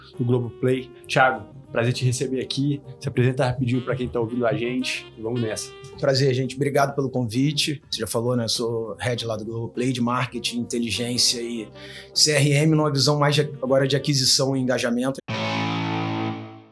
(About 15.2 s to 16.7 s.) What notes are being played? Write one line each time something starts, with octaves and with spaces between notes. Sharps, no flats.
A2 C#4